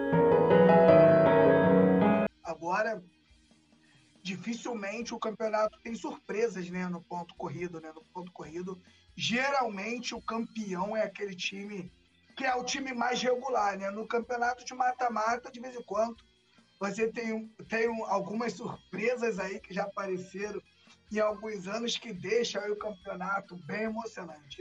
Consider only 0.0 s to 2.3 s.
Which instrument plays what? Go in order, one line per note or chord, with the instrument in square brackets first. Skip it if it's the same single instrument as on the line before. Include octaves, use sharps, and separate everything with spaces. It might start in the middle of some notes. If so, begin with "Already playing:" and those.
Already playing: [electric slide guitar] C#4 [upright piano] G#4 A#4
[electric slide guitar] E2 [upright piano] A#4
[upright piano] G#4 B4
[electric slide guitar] F#3 [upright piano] G#4 B4
[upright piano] E5 G#5
[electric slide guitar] D#3 [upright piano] C#5 E5
[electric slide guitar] C#4 [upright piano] A#4
[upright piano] G#4 B4
[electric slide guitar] F#2 [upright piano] A#4 C#5
[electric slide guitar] G#3 [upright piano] E5 G#5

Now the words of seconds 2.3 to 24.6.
Agora, dificilmente o campeonato tem surpresas, né? No ponto corrido, né? No ponto corrido, geralmente o campeão é aquele time que é o time mais regular, né? No campeonato de mata-mata, de vez em quando, você tem, tem algumas surpresas aí que já apareceram em alguns anos que deixam o campeonato bem emocionante.